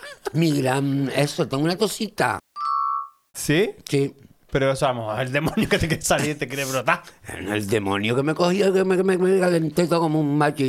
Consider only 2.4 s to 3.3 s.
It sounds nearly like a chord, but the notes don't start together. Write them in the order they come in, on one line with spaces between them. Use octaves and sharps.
D6 E6 C#6